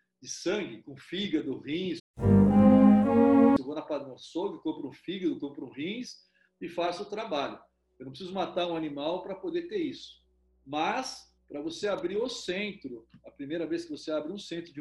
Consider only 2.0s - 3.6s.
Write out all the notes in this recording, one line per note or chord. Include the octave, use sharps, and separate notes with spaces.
G1 G2 G3 A#3
G#3 C4
A#3 C#4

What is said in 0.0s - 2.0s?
de sangue, com fígado, rins.